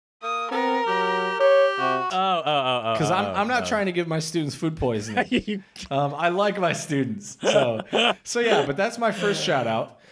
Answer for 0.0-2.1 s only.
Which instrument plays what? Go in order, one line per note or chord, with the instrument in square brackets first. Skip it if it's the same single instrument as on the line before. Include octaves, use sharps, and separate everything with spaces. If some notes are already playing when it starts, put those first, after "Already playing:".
[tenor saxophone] A#3 [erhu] D#6
[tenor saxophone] B3 [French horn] C4 [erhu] A#4
[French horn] F#3 [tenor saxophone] G4
[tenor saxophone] G4 [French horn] C#5
[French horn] C3 [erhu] F#4